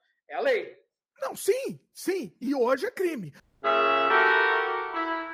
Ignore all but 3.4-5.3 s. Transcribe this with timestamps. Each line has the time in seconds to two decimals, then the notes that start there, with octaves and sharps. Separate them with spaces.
3.63 A#2 C#3 C#4 G#4 E5
4.09 E4 F#4 G4 A4 A#4
4.94 E4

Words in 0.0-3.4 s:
é a lei. Não, sim, sim. E hoje é crime.